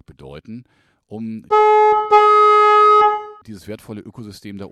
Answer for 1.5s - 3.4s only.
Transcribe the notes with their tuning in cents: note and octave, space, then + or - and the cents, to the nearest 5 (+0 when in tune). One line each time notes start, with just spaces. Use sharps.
G#4 +45
G#4 +25